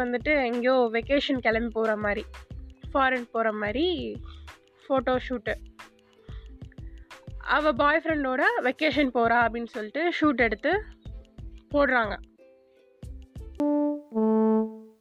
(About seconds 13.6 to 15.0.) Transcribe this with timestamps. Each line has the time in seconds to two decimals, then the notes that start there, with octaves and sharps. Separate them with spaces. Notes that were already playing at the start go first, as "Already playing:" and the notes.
Already playing: D4
14.15 A3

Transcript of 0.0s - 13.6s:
வந்துட்டு எங்கேயோ வெக்கேஷன் கிளம்பி போகிற மாதிரி ஃபாரின் போகிற மாதிரி ஃபோட்டோ ஷூட்டு அவள் பாய் ஃப்ரெண்டோட வெக்கேஷன் போகிறா அப்படின்னு சொல்லிட்டு ஷூட் எடுத்து போடுறாங்க.